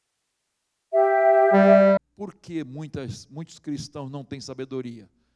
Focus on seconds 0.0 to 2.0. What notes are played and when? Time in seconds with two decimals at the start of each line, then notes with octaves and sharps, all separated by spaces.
0.93 G4 E5
1.53 G3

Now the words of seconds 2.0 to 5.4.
por que muitas, muitos cristãos não têm sabedoria?